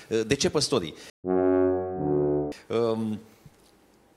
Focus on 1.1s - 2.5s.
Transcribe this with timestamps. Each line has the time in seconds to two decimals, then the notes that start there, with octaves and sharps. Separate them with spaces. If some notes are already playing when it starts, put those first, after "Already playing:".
1.26 F#2
1.97 D2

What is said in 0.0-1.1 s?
Uh, De ce păstorii?